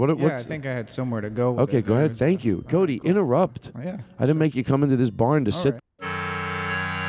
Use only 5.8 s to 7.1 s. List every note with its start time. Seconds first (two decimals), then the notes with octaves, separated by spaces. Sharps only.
6.01 F#2 D#3 F#3 A4
6.68 C#5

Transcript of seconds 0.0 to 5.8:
What? Yeah, I what's, think I had somewhere to go. With Okay, it. go ahead. Thank you, Cody. Interrupt. Oh, yeah, I didn't make you come into this barn to All sit right.